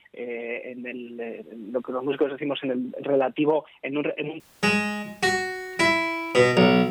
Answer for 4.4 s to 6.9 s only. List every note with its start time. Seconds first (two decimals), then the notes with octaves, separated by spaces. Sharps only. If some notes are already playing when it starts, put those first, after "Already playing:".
4.63 G#3
5.23 F#4
5.79 E4
6.35 B2
6.57 B1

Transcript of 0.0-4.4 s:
eh, en el, lo que los músicos decimos en el relativo, en un, en un